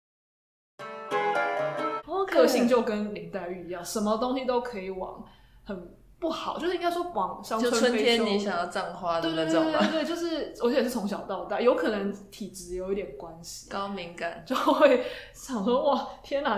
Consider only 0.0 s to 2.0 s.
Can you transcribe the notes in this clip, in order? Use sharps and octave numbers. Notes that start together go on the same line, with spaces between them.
G3 A3
E3 G#3 G#4 B4 C5
E4 D5 F5 G5
D3 D#5
C4 D#4 A4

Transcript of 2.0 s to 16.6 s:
个性就跟林黛玉一样，什么东西都可以往很。不好，就是应该说往伤春悲秋。就春天你想要葬花的那种吧？对对对，就是我觉得是从小到大，有可能体质有一点关系，高敏感就会想说哇，天哪！